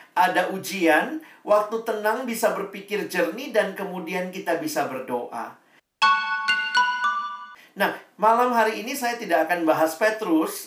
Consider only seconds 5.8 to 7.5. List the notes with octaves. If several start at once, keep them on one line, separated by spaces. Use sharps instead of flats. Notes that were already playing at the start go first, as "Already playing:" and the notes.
A5 C#6 F#6 C#7
F#6 C7 F7
B5 F#6
D6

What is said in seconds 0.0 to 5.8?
ada ujian, waktu tenang bisa berpikir jernih dan kemudian kita bisa berdoa.